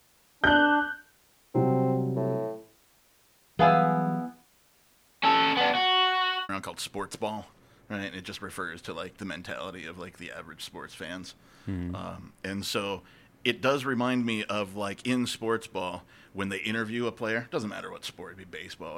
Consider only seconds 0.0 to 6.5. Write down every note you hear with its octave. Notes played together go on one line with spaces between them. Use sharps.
D4 F#6 G6
C3 F#3 G3 C4
A2
E3 F#3 G3 B3 E4 G#4 F5 G#5
C#4 A4
B3 D4
F#4